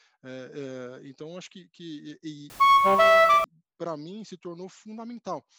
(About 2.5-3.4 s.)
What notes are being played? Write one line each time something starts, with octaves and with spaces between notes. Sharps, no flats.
C#6
G3
E5
D6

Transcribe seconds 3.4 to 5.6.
para mim, se tornou fundamental.